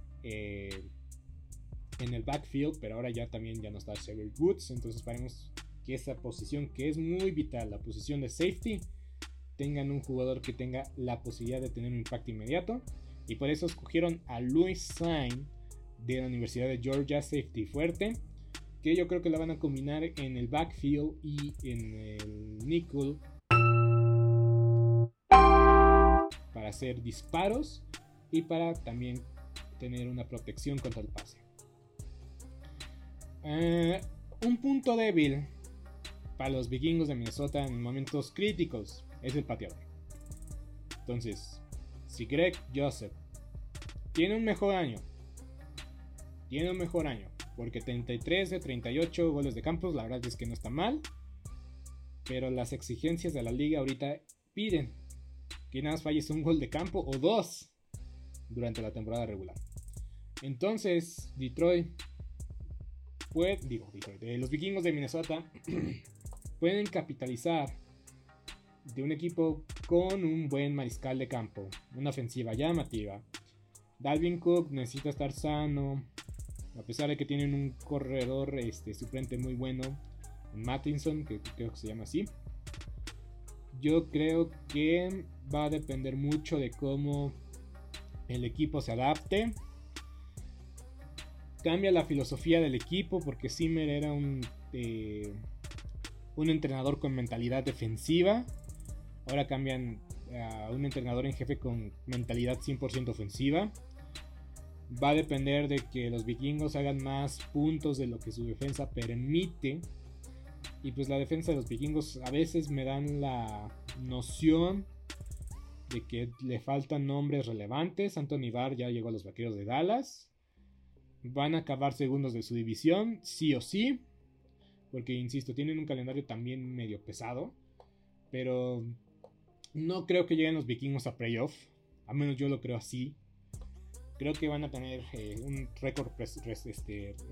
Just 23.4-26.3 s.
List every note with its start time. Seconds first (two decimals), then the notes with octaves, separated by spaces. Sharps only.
23.51 A#2 E6 E7
25.32 A#1 E4 G4 G5 C6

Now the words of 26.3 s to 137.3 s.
para hacer disparos y para también tener una protección contra el pase. Eh, un punto débil para los vikingos de Minnesota en momentos críticos es el pateador. Entonces, si Greg Joseph tiene un mejor año, tiene un mejor año, porque 33 de 38 goles de campos, la verdad es que no está mal. Pero las exigencias de la liga ahorita piden que nada más falles un gol de campo o dos durante la temporada regular. Entonces, Detroit, digo, eh, los vikingos de Minnesota pueden capitalizar de un equipo con un buen mariscal de campo, una ofensiva llamativa. Dalvin Cook necesita estar sano, a pesar de que tienen un corredor este, suplente muy bueno. Mattinson, que creo que se llama así. Yo creo que va a depender mucho de cómo el equipo se adapte. Cambia la filosofía del equipo porque Zimmer era un, eh, un entrenador con mentalidad defensiva. Ahora cambian a un entrenador en jefe con mentalidad 100% ofensiva. Va a depender de que los vikingos hagan más puntos de lo que su defensa permite y pues la defensa de los vikingos a veces me dan la noción de que le faltan nombres relevantes. Anthony Barr ya llegó a los vaqueros de Dallas. Van a acabar segundos de su división, sí o sí. Porque, insisto, tienen un calendario también medio pesado. Pero no creo que lleguen los vikingos a playoff. A menos yo lo creo así. Creo que van a tener eh, un récord este,